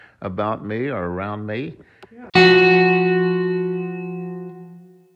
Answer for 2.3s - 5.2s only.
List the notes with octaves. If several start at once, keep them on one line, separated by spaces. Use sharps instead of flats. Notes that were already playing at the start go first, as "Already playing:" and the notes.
F3 F#4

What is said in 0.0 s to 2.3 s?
about me or around me, Yeah.